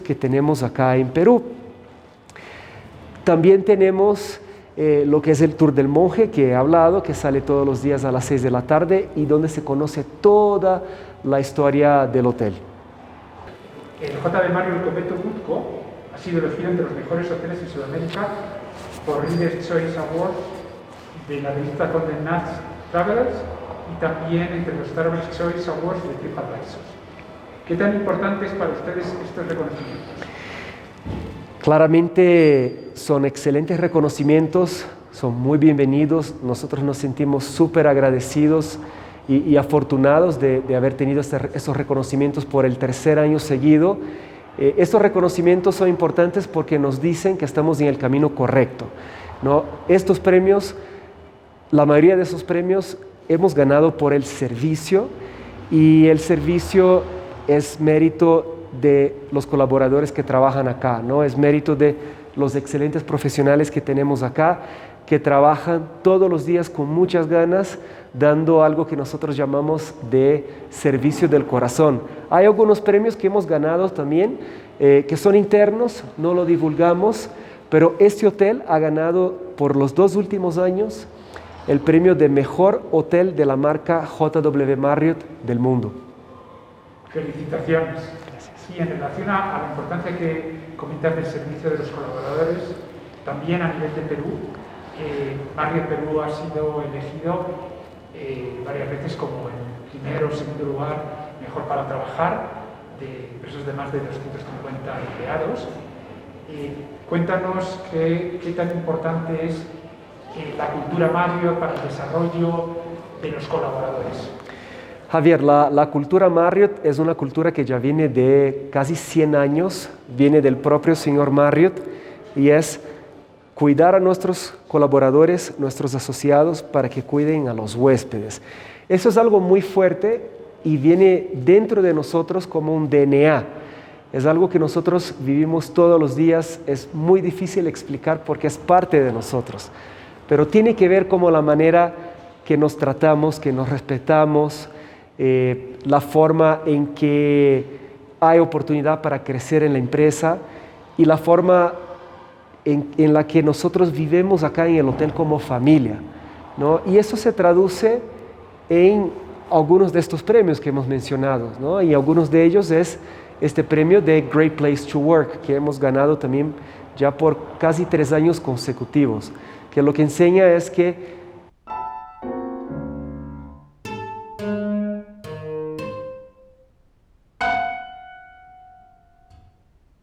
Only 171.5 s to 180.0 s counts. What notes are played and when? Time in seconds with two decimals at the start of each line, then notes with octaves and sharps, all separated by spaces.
171.67 F#5 A5 B5 E6
172.22 A#3 C4 F4 F#4 F#5
172.67 D2 C#4
173.85 A4
174.39 G#3
175.24 D#3
175.78 C5
177.41 F5 F#5 F#6 C#7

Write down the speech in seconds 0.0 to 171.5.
que tenemos acá en Perú. También tenemos eh, lo que es el Tour del Monje que he hablado, que sale todos los días a las 6 de la tarde y donde se conoce toda la historia del hotel. El JB Mario Copeto Cutco ha sido elegido entre los mejores hoteles en Sudamérica por Reader's Choice Awards de la revista Condé Nast Travelers y también entre los Travelers Choice Awards de TripAdvisor. ¿Qué tan importantes para ustedes estos reconocimientos? Claramente son excelentes reconocimientos, son muy bienvenidos, nosotros nos sentimos súper agradecidos y, afortunados de, haber tenido este estos reconocimientos por el tercer año seguido. Eh, estos reconocimientos son importantes porque nos dicen que estamos en el camino correcto. ¿no? Estos premios, la mayoría de esos premios hemos ganado por el servicio y el servicio es mérito de los colaboradores que trabajan acá, ¿no? es mérito de los excelentes profesionales que tenemos acá que trabajan todos los días con muchas ganas, dando algo que nosotros llamamos de servicio del corazón. Hay algunos premios que hemos ganado también, eh, que son internos, no lo divulgamos, pero este hotel ha ganado por los dos últimos años el premio de mejor hotel de la marca JW Marriott del mundo. Felicitaciones. Y en relación a, la importancia que comentas del servicio de los colaboradores, también a nivel de Perú, eh, Barrio Perú ha sido elegido eh, varias veces como el primero o segundo lugar mejor para trabajar de empresas de más de 250 empleados. Eh, cuéntanos qué, tan importante es eh, la cultura Mario para el desarrollo de los colaboradores. Javier, la, la, cultura Marriott es una cultura que ya viene de casi 100 años, viene del propio señor Marriott y es cuidar a nuestros colaboradores, nuestros asociados, para que cuiden a los huéspedes. Eso es algo muy fuerte y viene dentro de nosotros como un DNA. Es algo que nosotros vivimos todos los días, es muy difícil explicar porque es parte de nosotros, pero tiene que ver como la manera que nos tratamos, que nos respetamos, eh, la forma en que hay oportunidad para crecer en la empresa y la forma en, en, la que nosotros vivimos acá en el hotel como familia. ¿no? Y eso se traduce en algunos de estos premios que hemos mencionado, ¿no? y algunos de ellos es este premio de Great Place to Work, que hemos ganado también ya por casi tres años consecutivos, que lo que enseña es que